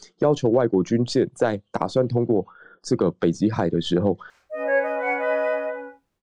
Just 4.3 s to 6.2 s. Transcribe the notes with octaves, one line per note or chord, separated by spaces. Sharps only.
C#4 B4 D#5
C#5
D#5
F#5
D#5